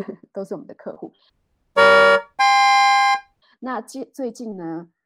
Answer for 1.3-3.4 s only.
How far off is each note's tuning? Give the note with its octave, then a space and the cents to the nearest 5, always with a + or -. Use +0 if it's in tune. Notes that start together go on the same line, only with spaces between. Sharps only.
G3 +0 A#4 +0 C#5 +45
G5 +40 C6 +0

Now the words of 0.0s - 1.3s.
都是我们的客户。